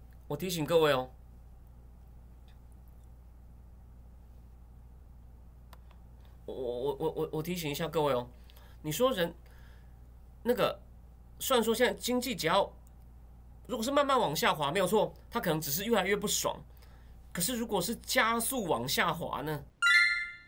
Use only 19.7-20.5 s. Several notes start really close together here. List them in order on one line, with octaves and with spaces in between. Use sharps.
F6 B6 A6 C7